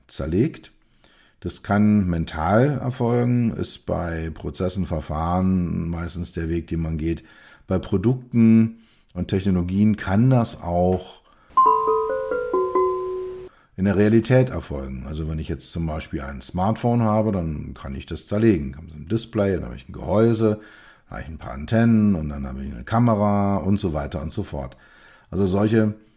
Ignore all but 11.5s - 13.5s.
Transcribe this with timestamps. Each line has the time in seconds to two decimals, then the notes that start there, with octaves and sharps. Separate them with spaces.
11.57 C6
11.66 A4 B5
11.87 A4
12.09 C5
12.31 B4
12.53 F#4
12.75 F#4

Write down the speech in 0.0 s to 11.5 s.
zerlegt. Das kann mental erfolgen, ist bei Prozessen, Verfahren meistens der Weg, den man geht. Bei Produkten und Technologien kann das auch